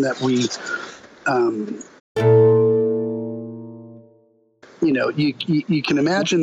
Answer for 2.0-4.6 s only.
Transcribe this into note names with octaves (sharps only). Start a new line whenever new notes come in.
A#2 E4 A4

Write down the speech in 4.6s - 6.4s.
you know, you, you, you can imagine